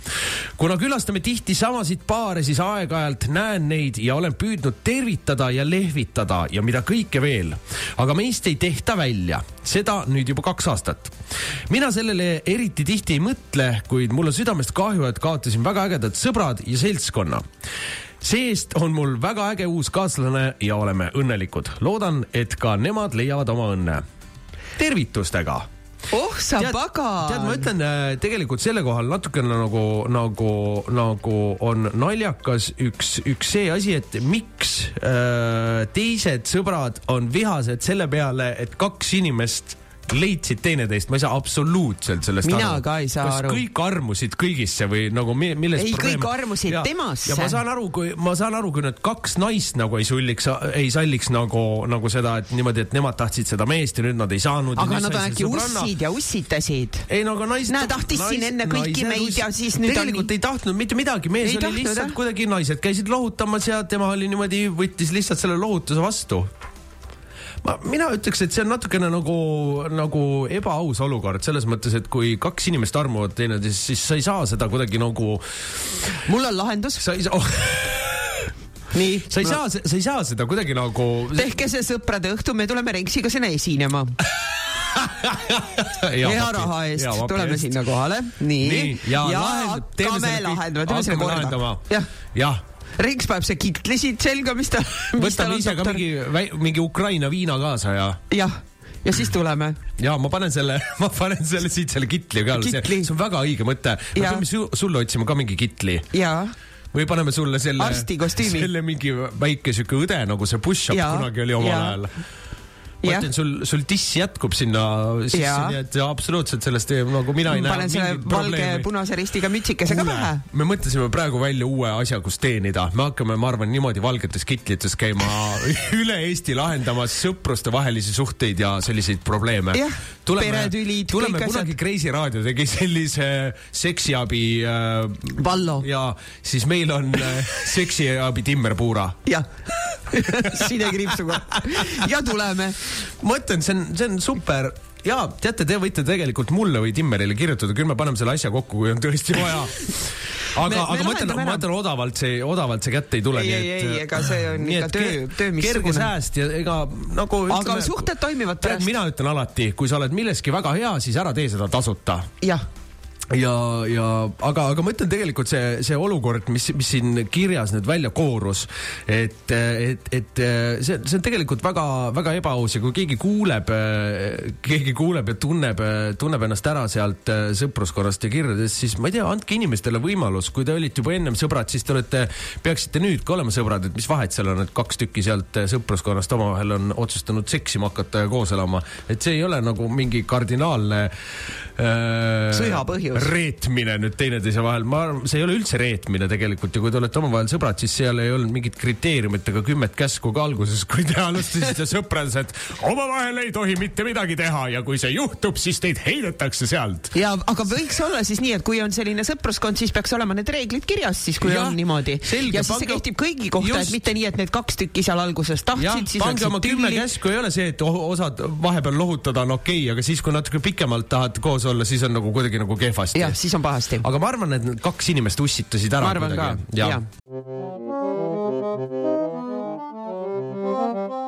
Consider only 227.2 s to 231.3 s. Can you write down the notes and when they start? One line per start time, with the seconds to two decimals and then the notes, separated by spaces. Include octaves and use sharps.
227.29 C3
227.43 C3
227.57 F#3
227.71 A#2
227.86 C#4
228.01 G3
228.16 E3
228.30 G#3
228.44 C3
228.59 G#3
228.74 C3
228.88 C3
229.03 D#4
229.18 E3
229.33 B3
229.47 G#3
229.62 D#3
229.76 D4
229.91 A3
230.05 F#3
230.20 G3
230.34 C3
230.49 G3
230.63 C4
230.78 A#3
230.92 G3
231.07 C4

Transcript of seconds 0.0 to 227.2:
kuna külastame tihti samasid paare, siis aeg-ajalt näen neid ja olen püüdnud tervitada ja lehvitada ja mida kõike veel. aga meist ei tehta välja, seda nüüd juba kaks aastat mina sellele eriti tihti ei mõtle, kuid mul on südamest kahju, et kaotasin väga ägedad sõbrad ja seltskonna. See-eest on mul väga äge uus kaaslane ja oleme õnnelikud. loodan, et ka nemad leiavad oma õnne. tervitustega oh sa pagan. tead, ma ütlen äh, tegelikult selle kohal natukene nagu, nagu, nagu on naljakas üks, üks see asi, et miks äh, teised sõbrad on vihased selle peale, et kaks inimest leidsid teineteist, ma ei saa absoluutselt sellest Mina aru. ka ei saa kas aru. kõik armusid kõigisse või nagu mi- milles Ei, kõik armusid Ja- temasse. ja ma saan aru, kui ma saan aru, kui need kaks naist nagu ei sulliks, ei salliks nagu, nagu seda, et niimoodi, et nemad tahtsid seda meest ja nüüd nad ei saanud. aga nad on äkki ussid ja ussitasid. ei no aga naised. Näe, tahtis siin enne kõiki meid ja siis nüüd on tegelikult nii- ei tahtnud mitte midagi, mees Ei oli tahtnud, lihtsalt jah. kuidagi, naised käisid lohutamas ja tema oli niimoodi, võttis lihtsalt selle lohutuse vastu ma, mina ütleks, et see on natukene nagu, nagu ebaaus olukord selles mõttes, et kui kaks inimest armuvad teineteist, siis sa ei saa seda kuidagi nagu, mul on lahendus. sa ei saa oh,, nii. sa ei saa, sa ei saa seda kuidagi nagu. tehke see sõprade õhtu, me tuleme Renksiga sinna esinema. hea raha eest tuleme sinna kohale. nii, nii, ja, ja teeme hakkame lahendama, teeme selle korda jah, jah, Renks paneb see kitli siit selga, mis ta, võtame ise ka mingi, mingi Ukraina viina kaasa ja jah, ja siis tuleme. ja ma panen selle, ma panen selle siit selle kitli ka, see, see on väga õige mõte. me Jaa. peame su, sulle otsima ka mingi kitli ja, või paneme sulle selle, selle mingi väike sihuke õde, nagu see push-up Jaa, kunagi oli omal jaa. ajal. Ma ütlen, sul, sul diss jätkub sinna sisse, nii et absoluutselt sellest ei, nagu mina ei näe panen selle mingit probleemi. punase ristiga mütsikese ka pähe. me mõtlesime praegu välja uue asja, kus teenida, me hakkame, ma arvan, niimoodi valgetes kitlites käima üle Eesti lahendamas sõprustevahelisi suhteid ja selliseid probleeme Jah, peretülid, tuleme kõik kunagi asjad. Kreisi raadio tegi sellise seksiabi äh, Vallo. ja siis meil on äh, seksiabi Timmer Puura jah, sidekriipsuga ja tuleme. Ma ütlen, see on, see on super ja teate, te võite tegelikult mulle või Timmerile kirjutada, küll me paneme selle asja kokku, kui on tõesti vaja. aga aga ma ütlen, ma ütlen odavalt see, odavalt see kätte ei tule. Ei, ei, ei, ega see on ikka töö- töö missugune. kerge sääst ja ega nagu. Aga suhted toimivad pärast. mina ütlen alati, kui sa oled milleski väga hea, siis ära tee seda tasuta jah, ja, ja aga, aga ma ütlen tegelikult see, see olukord, mis, mis siin kirjas nüüd välja koorus, et, et, et see, see on tegelikult väga, väga ebaaus ja kui keegi kuuleb, keegi kuuleb ja tunneb, tunneb ennast ära sealt sõpruskonnast ja kirjadest, siis ma ei tea, andke inimestele võimalus, kui te olite juba ennem sõbrad, siis te olete, peaksite nüüd ka olema sõbrad, et mis vahet seal on, et kaks tükki sealt sõpruskonnast omavahel on otsustanud seksima hakata ja koos elama, et see ei ole nagu mingi kardinaalne äh, Sõja põhjus. Reetmine nüüd teineteise vahel, ma arvan, see ei ole üldse reetmine tegelikult ja kui te olete omavahel sõbrad, siis seal ei olnud mingit kriteeriumit ega kümmet käsku ka alguses, kui te alustasite sõprades, et omavahel ei tohi mitte midagi teha ja kui see juhtub, siis teid heidetakse sealt. ja aga võiks olla siis nii, et kui on selline sõpruskond, siis peaks olema need reeglid kirjas siis, kui Jah, on niimoodi. ja siis see pange- kehtib kõigi kohta, et mitte nii, et need kaks tükki seal alguses tahtsid, siis pange oma kümme käsku, ei ole see, et osad vahepeal lohutada on okei okay,, aga siis, kui natuke pikemalt tahad koos olla, siis on nagu kuidagi nagu kehvasti jah, siis on pahasti. aga ma arvan, et need kaks inimest ussitasid ära Ma arvan ka, ja jah.